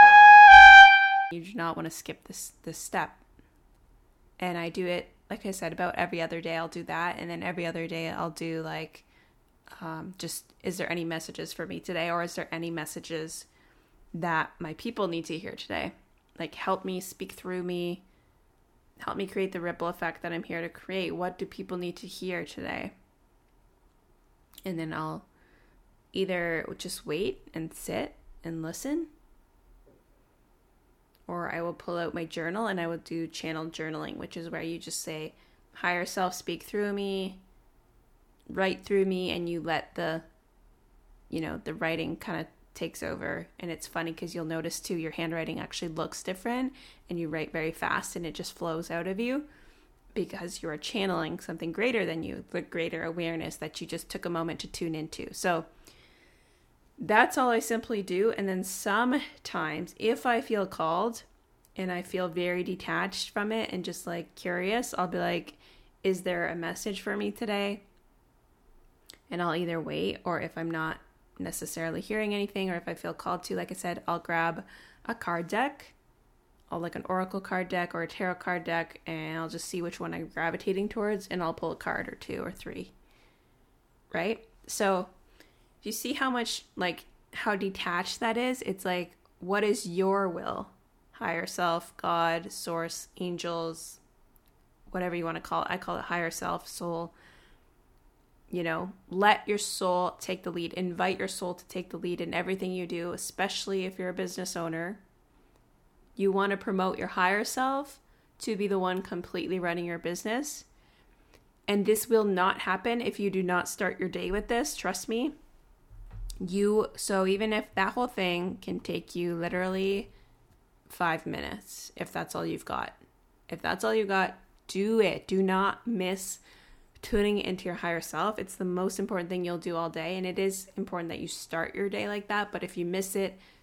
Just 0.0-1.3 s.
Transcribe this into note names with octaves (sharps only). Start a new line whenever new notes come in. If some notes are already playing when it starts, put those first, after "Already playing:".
Already playing: G#5
G5